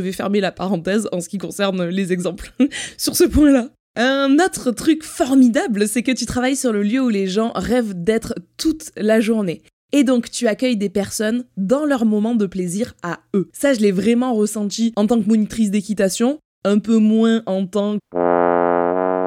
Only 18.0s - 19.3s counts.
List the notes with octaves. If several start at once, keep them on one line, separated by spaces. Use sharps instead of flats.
F2
F#2